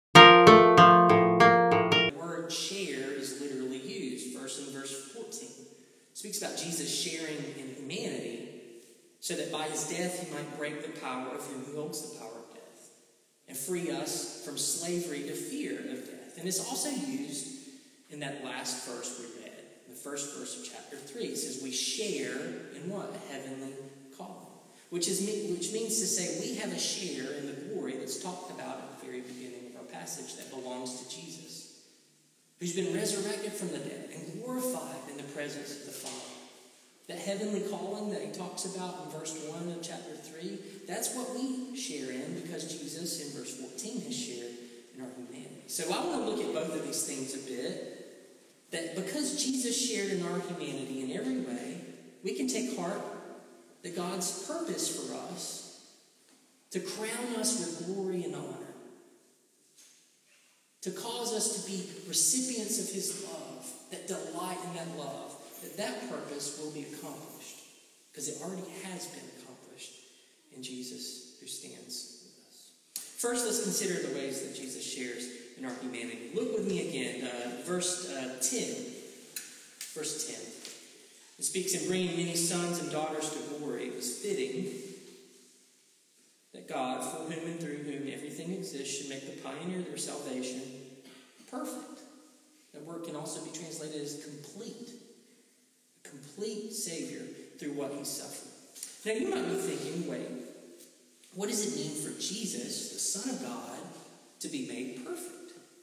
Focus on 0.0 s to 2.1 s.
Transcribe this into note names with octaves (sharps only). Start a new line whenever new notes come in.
F3 A#4
A3
F3
A2
A#3
A2
A#4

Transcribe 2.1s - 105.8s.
word share is literally used. First in verse 14. It speaks about Jesus sharing in humanity so that by his death he might break the power of him who holds the power of death. And free us from slavery to fear of death. And it's also used in that last verse we read, the first verse of chapter 3. It says, We share in what? A heavenly calling. Which, is, which means to say we have a share in the glory that's talked about at the very beginning of our passage that belongs to Jesus, who's been resurrected from the dead and glorified in the presence of the Father. That heavenly calling that he talks about in verse 1 of chapter 3, that's what we share in because Jesus in verse 14 has shared in our humanity. So I want to look at both of these things a bit. That because Jesus shared in our humanity in every way, we can take heart that God's purpose for us to crown us with glory and honor, to cause us to be recipients of his love, that delight in that love, that that purpose will be accomplished because it already has been accomplished in Jesus who stands with us. First, let's consider the ways that Jesus shares in our humanity. Look with me again, uh, verse uh, 10. Verse 10. It speaks in bringing many sons and daughters to glory. It was fitting that God, for whom and through whom everything exists, should make the pioneer of their salvation perfect. That word can also be translated as complete A complete Savior through what he suffered. Now, you might be thinking, wait, what does it mean for Jesus, the Son of God, to be made perfect?